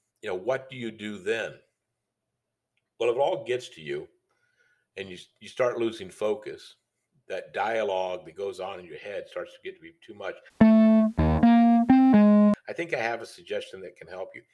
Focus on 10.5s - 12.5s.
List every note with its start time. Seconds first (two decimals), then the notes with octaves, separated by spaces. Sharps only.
10.61 A3
11.18 D#2
11.43 A#3
11.90 C4
12.14 G#3